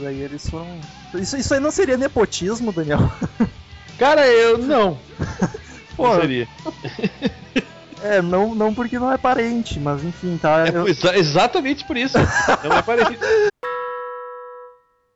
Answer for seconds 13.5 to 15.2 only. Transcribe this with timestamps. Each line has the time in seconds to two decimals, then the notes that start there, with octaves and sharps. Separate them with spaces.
13.63 B4 B5 C#6 E6 G#6 A#6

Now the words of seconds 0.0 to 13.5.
Daí eles foram. Isso, isso aí não seria nepotismo, Daniel? Cara, eu não. Pô, Não seria. É, não, não porque não é parente, mas enfim, tá. É eu- exa- exatamente por isso. Não é parecido.